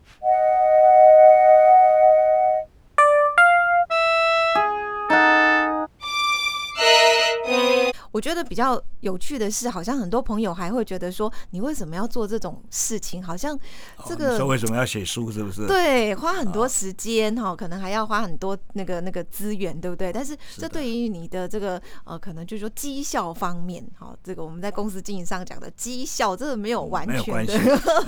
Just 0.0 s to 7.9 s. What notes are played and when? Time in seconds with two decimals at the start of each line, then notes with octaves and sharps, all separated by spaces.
0.23 D#5 F#5
2.98 D5
3.38 F5
3.91 E5
4.55 G#4
5.10 D#4 A4 F#5
6.04 D6
6.77 A#4 D#5 E5 E6 F#6 C7
7.47 B3 C4 D#6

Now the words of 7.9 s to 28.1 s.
我觉得比较有趣的是，好像很多朋友还会觉得说，你为什么要做这种事情？好像这个说为什么要写书，是不是？对，花很多时间哈，可能还要花很多那个那个资源，对不对？但是这对于你的这个呃，可能就是说绩效方面，哈，这个我们在公司经营上讲的绩效，这个没有完全的，